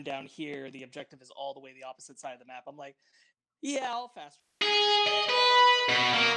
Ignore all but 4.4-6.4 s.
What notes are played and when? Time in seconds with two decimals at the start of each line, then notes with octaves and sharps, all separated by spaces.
4.62 G#4
5.07 D#5
5.29 B4
5.89 B2
6.13 A#3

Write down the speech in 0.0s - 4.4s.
down here. The objective is all the way the opposite side of the map. I'm like, Yeah, I'll fast